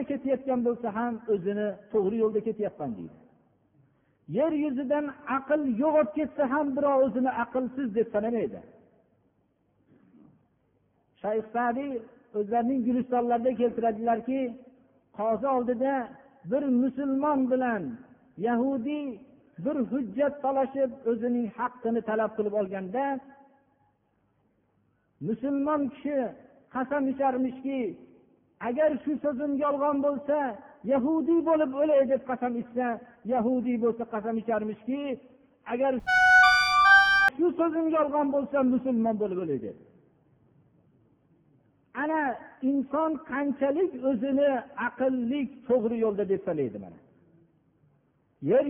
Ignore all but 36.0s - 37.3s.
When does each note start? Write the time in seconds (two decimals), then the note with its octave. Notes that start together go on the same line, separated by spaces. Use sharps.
36.08 F#5
36.43 D6
36.85 G5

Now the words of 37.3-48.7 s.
shu so'zim yolg'on bo'lsa musulmon bo'lib o'lay deb. Ana inson qanchalik o'zini aqllik to'g'ri yo'lda deb sanaydi mana. yer